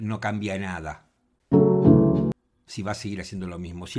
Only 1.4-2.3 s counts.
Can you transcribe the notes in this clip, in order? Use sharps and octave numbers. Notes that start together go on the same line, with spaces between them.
C#3 F#3 A3
D2 C#3 E3